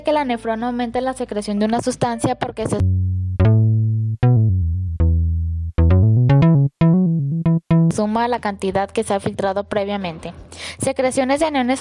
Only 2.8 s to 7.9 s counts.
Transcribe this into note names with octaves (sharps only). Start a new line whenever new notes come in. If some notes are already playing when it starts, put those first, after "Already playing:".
Already playing: F#2
F#2
A2
B2
A2
F#2
E2
F#2
E2
E2
E2
F#2
A2
B2
C#3
E3
C#3
E3
F#3
E3
C#3
E3
E3
E3